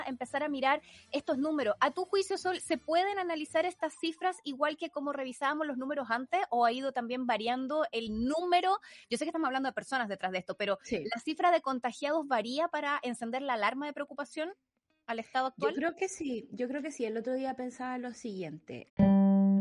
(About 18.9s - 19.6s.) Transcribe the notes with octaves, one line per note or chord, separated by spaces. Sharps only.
G3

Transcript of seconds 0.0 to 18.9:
empezar a mirar estos números. A tu juicio, Sol, ¿se pueden analizar estas cifras igual que como revisábamos los números antes o ha ido también variando el número? Yo sé que estamos hablando de personas detrás de esto, pero ¿la cifra de contagiados varía para encender la alarma de preocupación? al estado actual? Yo creo que sí, yo creo que sí. El otro día pensaba lo siguiente.